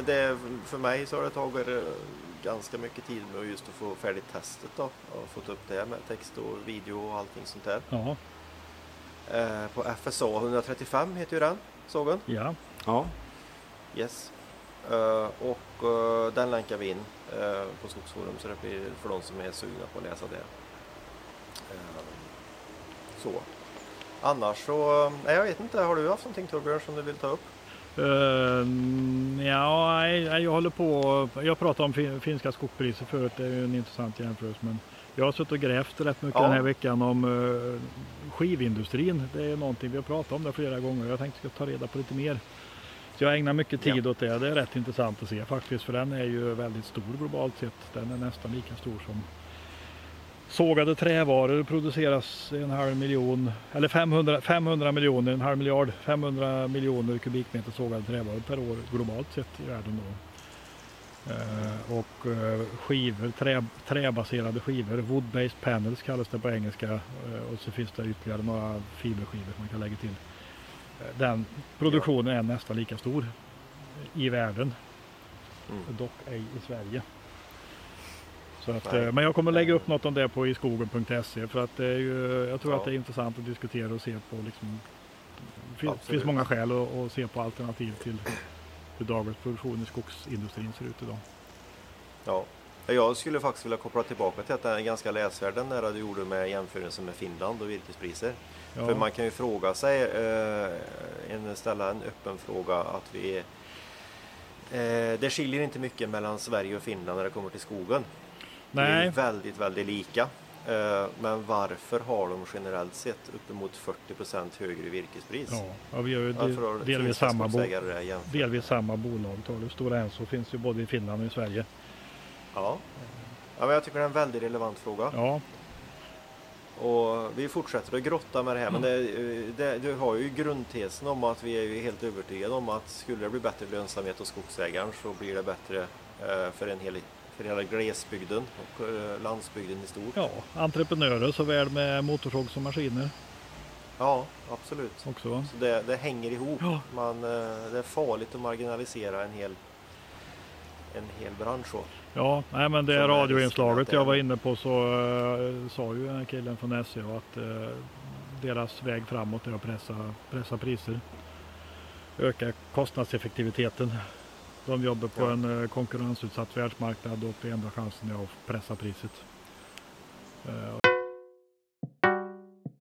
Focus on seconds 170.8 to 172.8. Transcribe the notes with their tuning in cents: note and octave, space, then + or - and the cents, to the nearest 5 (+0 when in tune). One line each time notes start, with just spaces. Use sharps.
F#4 -30 B4 +30
G3 +0 F#4 +0